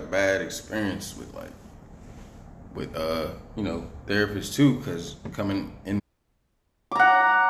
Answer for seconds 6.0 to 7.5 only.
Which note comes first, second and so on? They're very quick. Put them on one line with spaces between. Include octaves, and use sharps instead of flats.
D6 A#5 F#5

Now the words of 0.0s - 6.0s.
bad experience with like with uh you know therapists too because coming in